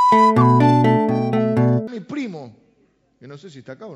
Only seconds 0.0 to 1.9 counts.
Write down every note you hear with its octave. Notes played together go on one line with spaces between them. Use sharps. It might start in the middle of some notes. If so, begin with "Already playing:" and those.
Already playing: B5
A3
B2 B5 D6
D4 A5
A3 A5
B2 G5
A3 E5 G5
B2 D5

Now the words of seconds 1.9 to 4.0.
mi primo, que no sé si está acá o